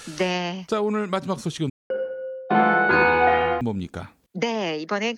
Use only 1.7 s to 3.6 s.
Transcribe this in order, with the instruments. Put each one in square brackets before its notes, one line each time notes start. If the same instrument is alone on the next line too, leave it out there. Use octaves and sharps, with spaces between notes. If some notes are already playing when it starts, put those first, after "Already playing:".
[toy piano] C5
[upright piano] E3 G3 G#3 [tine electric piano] F4 A4 [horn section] F#5
[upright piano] E2 F6 [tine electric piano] B3 G#5 C#7 [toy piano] E4 F#4
[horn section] F4 [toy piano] F5